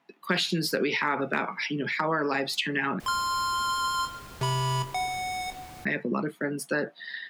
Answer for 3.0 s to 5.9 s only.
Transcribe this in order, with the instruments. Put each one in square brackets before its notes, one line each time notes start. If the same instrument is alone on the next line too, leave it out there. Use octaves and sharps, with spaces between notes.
[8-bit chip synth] C6 F6
C3 B5
F#5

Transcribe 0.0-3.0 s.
questions that we have about, you know, how our lives turn out.